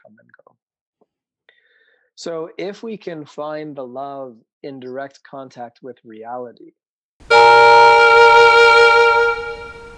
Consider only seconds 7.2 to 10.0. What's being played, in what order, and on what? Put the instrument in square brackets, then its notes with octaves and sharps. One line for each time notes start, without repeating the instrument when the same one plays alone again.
[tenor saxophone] A#4 [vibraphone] D5 G#5 A#5